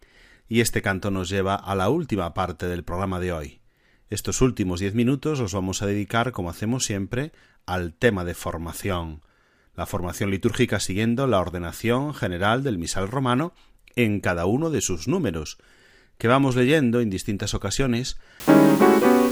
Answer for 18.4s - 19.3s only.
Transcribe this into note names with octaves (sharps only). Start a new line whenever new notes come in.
D#3 G3 G#3 C#4 D#4 E4
G#3 A3 C#4 E4 F#4 G4
B3 C#4 F#4 G4 B4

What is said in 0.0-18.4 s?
Y este canto nos lleva a la última parte del programa de hoy. Estos últimos diez minutos los vamos a dedicar, como hacemos siempre, al tema de formación, la formación litúrgica siguiendo la ordenación general del misal romano en cada uno de sus números, que vamos leyendo en distintas ocasiones,